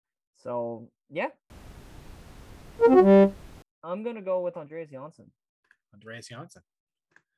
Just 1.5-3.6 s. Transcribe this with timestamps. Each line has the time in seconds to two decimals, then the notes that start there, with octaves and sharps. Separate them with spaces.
2.82 A#4
2.88 C4
2.95 F#4
3.01 G3